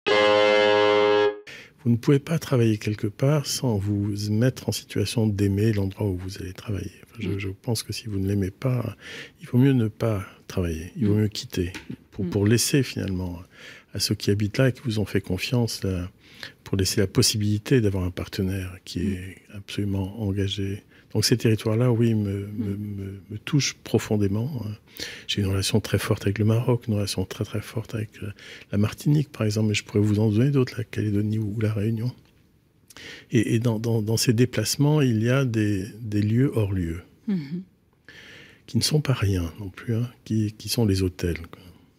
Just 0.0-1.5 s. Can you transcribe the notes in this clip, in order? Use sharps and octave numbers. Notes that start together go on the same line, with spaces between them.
G#4 C5